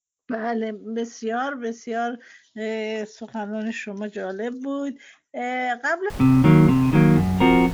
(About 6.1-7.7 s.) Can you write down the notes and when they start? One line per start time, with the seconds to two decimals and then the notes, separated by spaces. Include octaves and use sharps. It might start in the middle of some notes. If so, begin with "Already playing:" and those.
6.20 C3
6.44 D#3 F#3 A#3
6.68 C3
6.93 D#3 F#3 A#3
7.16 F#2
7.40 F3 C4 F#4 A#4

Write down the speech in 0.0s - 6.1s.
بله بسیار بسیار سخنان شما جالب بود. قبل